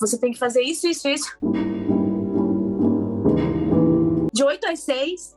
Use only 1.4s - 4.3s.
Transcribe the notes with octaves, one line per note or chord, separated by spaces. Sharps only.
G#2 G3 A#3 C#4 E4
G#2 G3 A#3 C#4 E4
G#2 G3 A#3 C#4 E4
G#2 G3 A#3 C#4 E4
D#2 C#3 E3 G#3
D#2 C#3 E3 G#3